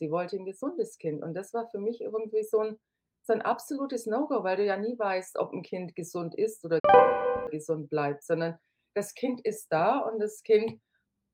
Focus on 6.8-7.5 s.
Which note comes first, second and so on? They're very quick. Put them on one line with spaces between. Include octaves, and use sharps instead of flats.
D5 G5 B4 C5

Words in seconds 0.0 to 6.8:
sie wollte 'n gesundes Kind. Und das war für mich irgendwie so 'n so 'n absolutes No-Go, weil du ja nie weißt, ob 'n Kind gesund ist oder